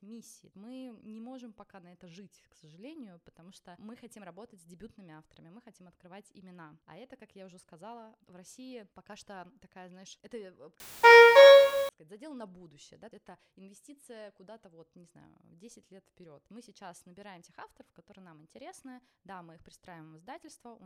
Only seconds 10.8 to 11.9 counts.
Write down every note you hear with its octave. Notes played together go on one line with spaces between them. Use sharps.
A#4
C#5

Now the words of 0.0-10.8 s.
миссии. Мы не можем пока на это жить, к сожалению, потому что мы хотим работать с дебютными авторами, мы хотим открывать имена. А это, как я уже сказала, в России пока что такая, знаешь, это, э, как